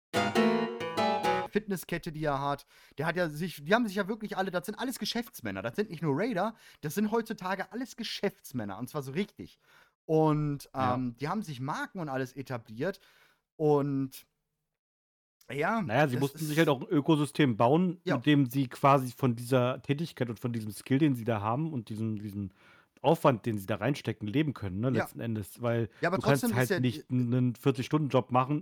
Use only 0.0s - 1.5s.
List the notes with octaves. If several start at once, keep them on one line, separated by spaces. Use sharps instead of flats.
G2 B2 G#3 D#4 A#4 F5
E3 A3 A#3 F#4
E3
G3 A3 G#4 E5
E2 B2 F#3 G#5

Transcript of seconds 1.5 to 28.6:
Fitnesskette, die er hat. Der hat ja sich, die haben sich ja wirklich alle, das sind alles Geschäftsmänner. Das sind nicht nur Raider, das sind heutzutage alles Geschäftsmänner. Und zwar so richtig. Und Ja. ähm, die haben sich Marken und alles etabliert. Und ja. Naja, sie mussten sich halt auch ein Ökosystem bauen, Ja. mit dem sie quasi von dieser Tätigkeit und von diesem Skill, den sie da haben und diesem, diesem Aufwand, den sie da reinstecken, leben können, ne, Ja. letzten Endes. Weil Ja, aber du kannst halt ja- nicht einen 40-Stunden-Job machen